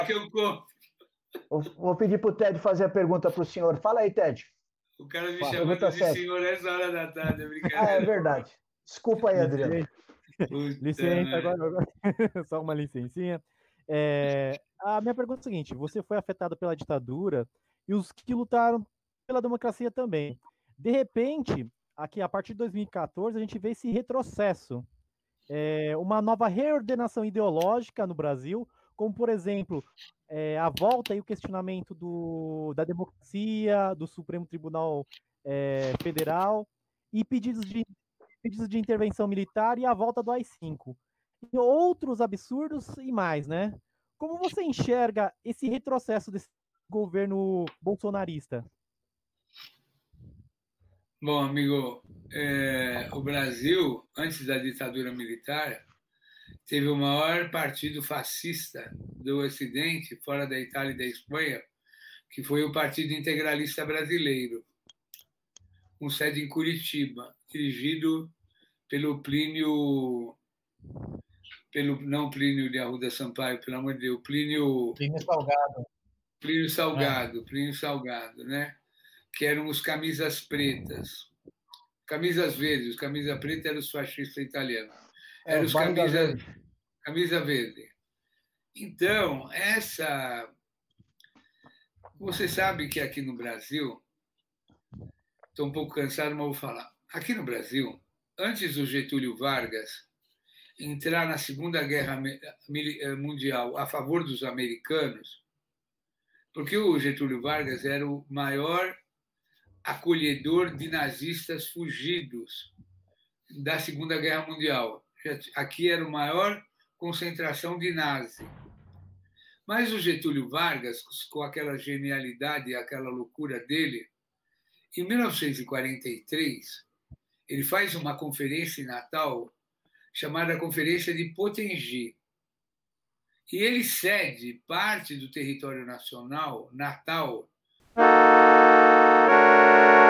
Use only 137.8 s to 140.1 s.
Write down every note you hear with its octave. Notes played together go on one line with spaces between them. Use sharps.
A#3 D#4 F#4 A4
A3 D4 F#4 A#4 C#5